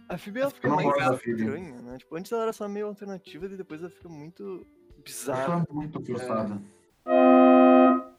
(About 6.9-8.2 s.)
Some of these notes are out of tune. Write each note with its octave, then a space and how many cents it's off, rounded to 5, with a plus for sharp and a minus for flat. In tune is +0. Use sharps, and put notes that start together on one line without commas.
C4 -25 F4 +0 D#5 +20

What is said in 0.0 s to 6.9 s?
A Phoebe ela fica mais estranha, né? Tipo, antes ela era só meio alternativa e depois ela fica muito Ela bizarra. é muito frustrada.